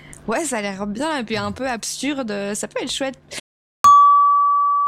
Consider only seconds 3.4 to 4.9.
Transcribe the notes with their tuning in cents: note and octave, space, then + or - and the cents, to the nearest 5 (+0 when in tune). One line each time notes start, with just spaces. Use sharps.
D6 -40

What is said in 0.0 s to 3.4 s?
Ouais, ça a l'air bien et puis un peu absurde. Ça peut être chouette.